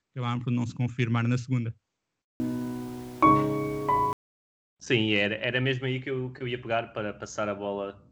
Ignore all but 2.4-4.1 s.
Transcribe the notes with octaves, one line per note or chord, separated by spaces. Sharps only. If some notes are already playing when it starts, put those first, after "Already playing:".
Already playing: B2 B3 D#4
C#3 G#3 D#4 C#6
B5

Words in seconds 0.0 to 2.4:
acabaram por não se confirmar na segunda.